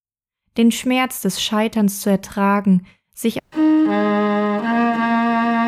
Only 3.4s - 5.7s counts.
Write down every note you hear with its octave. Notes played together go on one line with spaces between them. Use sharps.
D#4
G#3
A#3
A#3